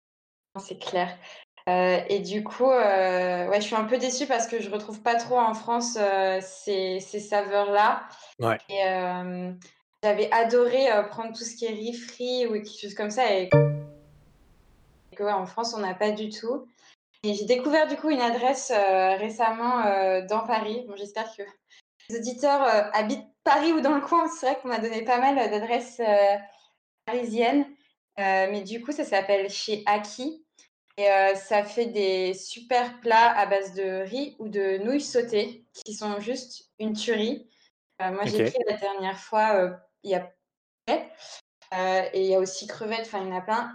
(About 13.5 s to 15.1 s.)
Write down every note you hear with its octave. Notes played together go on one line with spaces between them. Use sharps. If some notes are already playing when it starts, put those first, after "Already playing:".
D3 A#4 D5 A6 D7